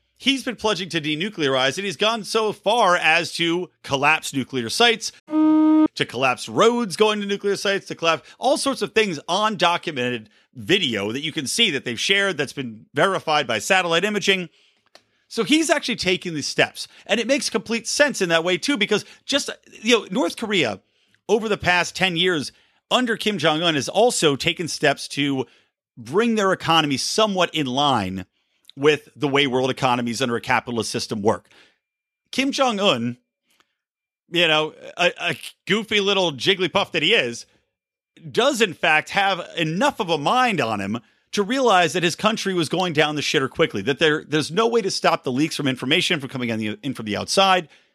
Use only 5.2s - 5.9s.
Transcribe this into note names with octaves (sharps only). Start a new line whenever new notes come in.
D#4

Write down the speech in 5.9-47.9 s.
to collapse roads going to nuclear sites, to collapse all sorts of things on documented video that you can see that they've shared that's been verified by satellite imaging. So he's actually taking these steps. And it makes complete sense in that way too, because just, you know, North Korea over the past 10 years under Kim Jong un has also taken steps to bring their economy somewhat in line with the way world economies under a capitalist system work. Kim Jong un, you know, a, a, goofy little jigglypuff that he is, does in fact have enough of a mind on him to realize that his country was going down the shitter quickly, that there, there's no way to stop the leaks from information from coming in from the outside.